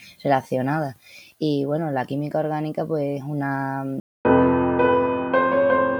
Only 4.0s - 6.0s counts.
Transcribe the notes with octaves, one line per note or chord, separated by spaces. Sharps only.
F2 C3 F3 B4
B4
C5
C#5
C5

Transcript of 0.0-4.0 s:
relacionadas. Y bueno, la química orgánica pues es una,